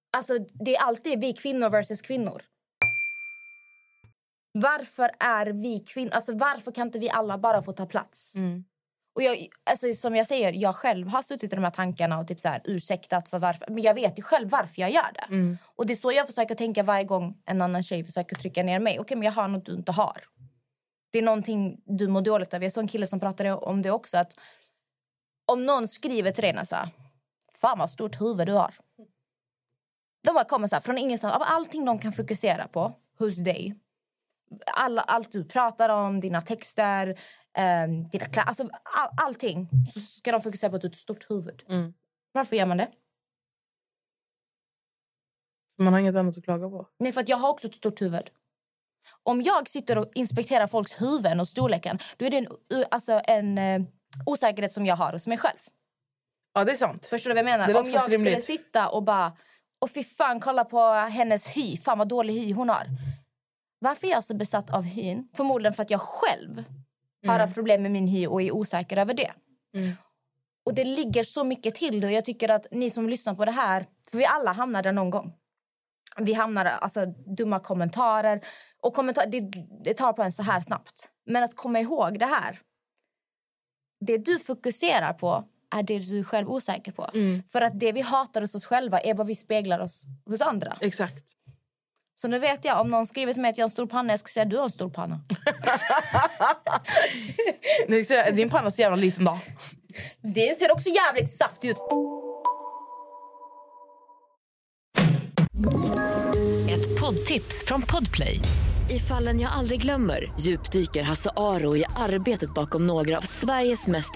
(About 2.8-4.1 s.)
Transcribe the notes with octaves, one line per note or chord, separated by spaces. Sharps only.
D7